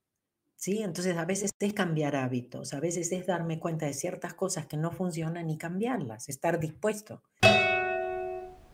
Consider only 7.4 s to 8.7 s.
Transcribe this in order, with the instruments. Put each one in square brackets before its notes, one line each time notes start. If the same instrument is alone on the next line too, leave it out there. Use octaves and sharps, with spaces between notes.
[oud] F#4 E5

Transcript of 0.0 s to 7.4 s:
¿sí? Entonces a veces es cambiar hábitos, a veces es darme cuenta de ciertas cosas que no funcionan y cambiarlas, estar dispuesto,